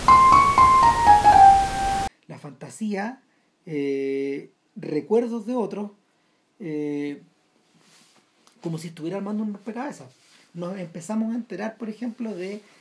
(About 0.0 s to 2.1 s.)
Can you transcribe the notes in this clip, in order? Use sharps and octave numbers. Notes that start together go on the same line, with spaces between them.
C6
C#6
C6
A#5
G#5
G#5
G5